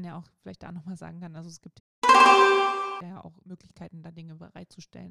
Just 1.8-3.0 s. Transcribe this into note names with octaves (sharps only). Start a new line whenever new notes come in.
B4
C5
G4
C5
G4